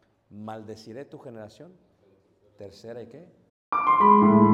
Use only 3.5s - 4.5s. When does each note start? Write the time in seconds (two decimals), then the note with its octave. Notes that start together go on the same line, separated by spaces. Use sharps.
3.72 D6
3.87 C6
4.00 G#3 B5
4.22 A2